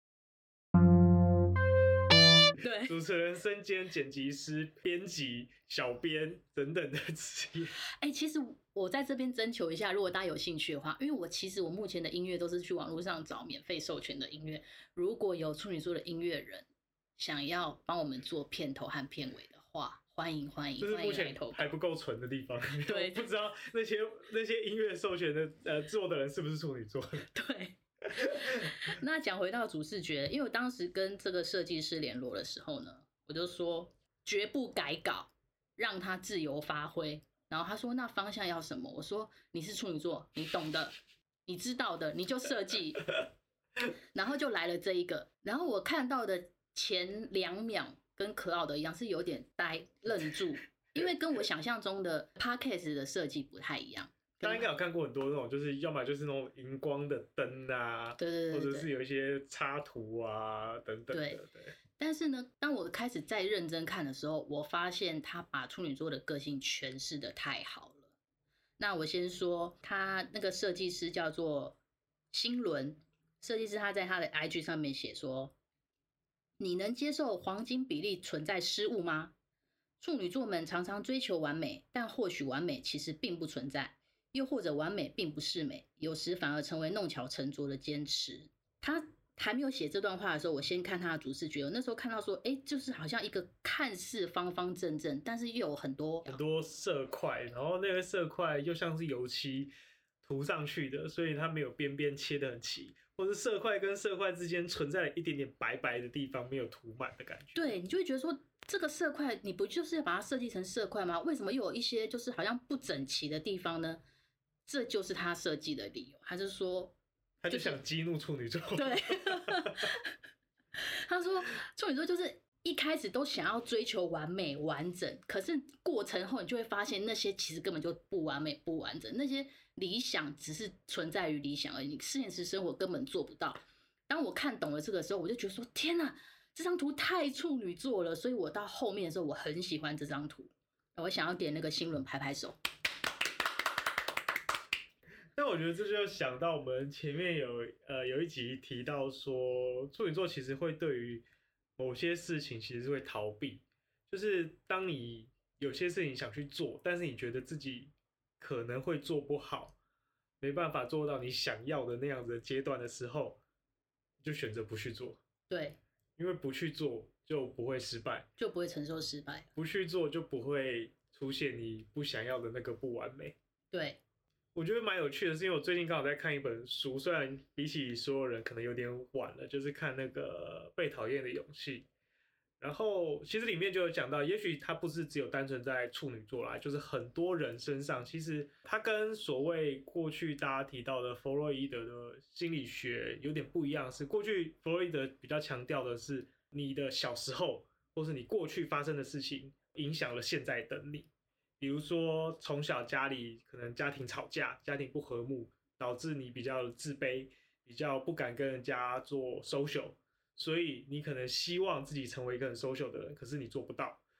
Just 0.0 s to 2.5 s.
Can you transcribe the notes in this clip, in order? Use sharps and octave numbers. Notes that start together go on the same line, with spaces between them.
F#2 F3
C5
E3 D5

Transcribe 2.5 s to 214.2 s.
对，主持人身兼剪辑师、编辑、小编等等的职业。哎、欸，其实我在这边征求一下，如果大家有兴趣的话，因为我其实我目前的音乐都是去网络上找免费授权的音乐。如果有处女座的音乐人想要帮我们做片头和片尾的话，欢迎欢迎，就是目前还不够纯的地方。对，不知道那些那些音乐授权的呃做的人是不是处女座？对。那讲回到主视觉，因为我当时跟这个设计师联络的时候呢，我就说绝不改稿，让他自由发挥。然后他说那方向要什么？我说你是处女座，你懂的，你知道的，你就设计。然后就来了这一个。然后我看到的前两秒跟可奥的一样，是有点呆愣住，因为跟我想象中的 Podcast 的设计不太一样。大家应该有看过很多那种，就是要么就是那种荧光的灯啊，对对对，或者是有一些插图啊等等的。对，但是呢，当我开始再认真看的时候，我发现他把处女座的个性诠释的太好了。那我先说，他那个设计师叫做星伦 设计师，他在他的 IG 上面写说：“你能接受黄金比例存在失误吗？处女座们常常追求完美，但或许完美其实并不存在。”又或者完美并不是美，有时反而成为弄巧成拙的坚持。他还没有写这段话的时候，我先看他的主视觉。我那时候看到说，哎，就是好像一个看似方方正正，但是又有很多很多色块，然后那个色块又像是油漆涂上去的，所以它没有边边切得很齐，或者色块跟色块之间存在了一点点白白的地方没有涂满的感觉。对，你就会觉得说，这个色块你不就是要把它设计成色块吗？为什么又有一些就是好像不整齐的地方呢？这就是他设计的理由，还是说，他就想激怒处女座？对，他说处女座就是一开始都想要追求完美完整，可是过程后你就会发现那些其实根本就不完美不完整，那些理想只是存在于理想而已，你现实生活根本做不到。当我看懂了这个时候，我就觉得说天哪，这张图太处女座了，所以我到后面的时候我很喜欢这张图，我想要点那个新轮拍拍手。但我觉得这就想到我们前面有呃有一集提到说，处女座其实会对于某些事情其实是会逃避，就是当你有些事情想去做，但是你觉得自己可能会做不好，没办法做到你想要的那样子的阶段的时候，就选择不去做。对，因为不去做就不会失败，就不会承受失败，不去做就不会出现你不想要的那个不完美。对。我觉得蛮有趣的，是因为我最近刚好在看一本书，虽然比起所有人可能有点晚了，就是看那个《被讨厌的勇气》。然后其实里面就有讲到，也许它不是只有单纯在处女座啦，就是很多人身上，其实它跟所谓过去大家提到的弗洛伊德的心理学有点不一样，是过去弗洛伊德比较强调的是你的小时候或是你过去发生的事情影响了现在的你。比如说，从小家里可能家庭吵架，家庭不和睦，导致你比较自卑，比较不敢跟人家做 social，所以你可能希望自己成为一个很 social 的人，可是你做不到。